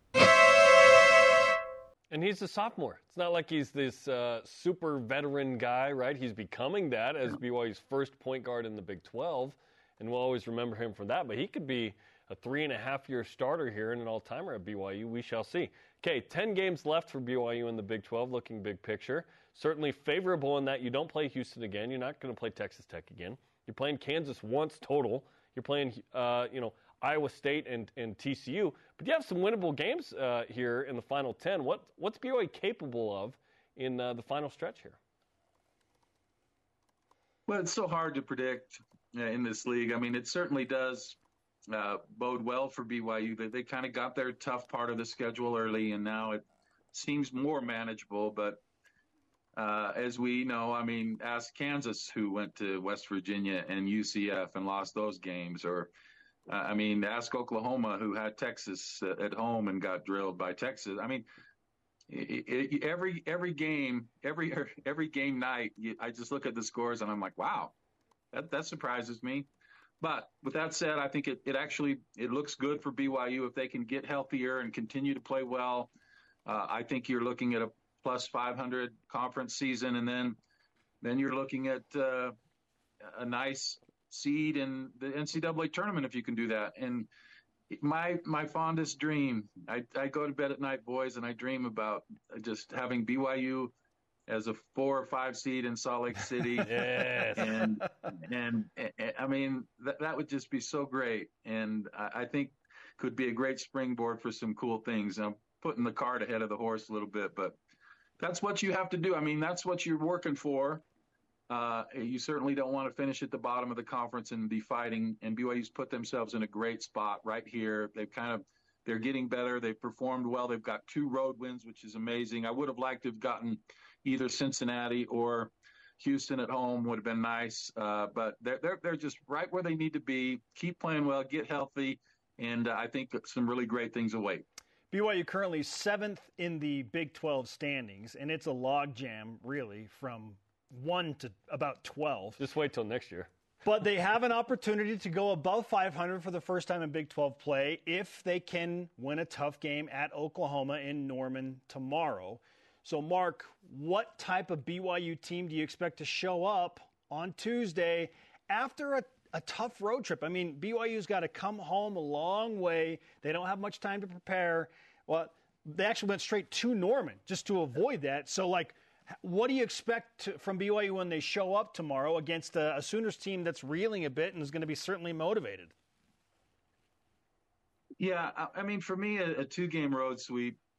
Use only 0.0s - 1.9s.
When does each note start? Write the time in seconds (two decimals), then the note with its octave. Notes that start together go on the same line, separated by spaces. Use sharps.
0.16 C5 C#5 E5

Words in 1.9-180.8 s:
And he's a sophomore. It's not like he's this uh, super veteran guy, right? He's becoming that as BYU's first point guard in the Big 12 and we'll always remember him for that. But he could be a three and a half year starter here and an all timer at BYU. We shall see. Okay, 10 games left for BYU in the Big 12, looking big picture. Certainly favorable in that you don't play Houston again. You're not going to play Texas Tech again. You're playing Kansas once total. You're playing, uh, you know, Iowa State and, and TCU. But you have some winnable games uh, here in the final 10. What, what's BYU capable of in uh, the final stretch here? Well, it's so hard to predict uh, in this league. I mean, it certainly does uh, bode well for BYU. They, they kind of got their tough part of the schedule early, and now it seems more manageable. But uh, as we know, I mean, ask Kansas, who went to West Virginia and UCF and lost those games, or uh, I mean, ask Oklahoma, who had Texas uh, at home and got drilled by Texas. I mean, every every game, every every game night, I just look at the scores and I'm like, wow, that that surprises me. But with that said, I think it, it actually it looks good for BYU if they can get healthier and continue to play well. Uh, I think you're looking at a plus 500 conference season, and then then you're looking at uh, a nice seed in the NCAA tournament if you can do that. And my my fondest dream, I, I go to bed at night, boys, and I dream about just having BYU as a four or five seed in Salt Lake City. yes. And, and, and I mean, that, that would just be so great. And I, I think could be a great springboard for some cool things. I'm putting the cart ahead of the horse a little bit, but that's what you have to do. I mean, that's what you're working for. Uh, you certainly don't want to finish at the bottom of the conference and be fighting. And BYU's put themselves in a great spot right here. They've kind of they're getting better. They've performed well. They've got two road wins, which is amazing. I would have liked to have gotten either Cincinnati or Houston at home would have been nice, uh, but they're, they're they're just right where they need to be. Keep playing well, get healthy, and uh, I think some really great things await. BYU currently seventh in the Big 12 standings, and it's a logjam, really, from one to about 12. Just wait till next year. But they have an opportunity to go above 500 for the first time in Big 12 play if they can win a tough game at Oklahoma in Norman tomorrow. So, Mark, what type of BYU team do you expect to show up on Tuesday after a, a tough road trip? I mean, BYU's got to come home a long way. They don't have much time to prepare. Well, they actually went straight to Norman just to avoid that. So, like, what do you expect to, from BYU when they show up tomorrow against a, a Sooners team that's reeling a bit and is going to be certainly motivated? Yeah, I mean, for me, a, a two-game road sweep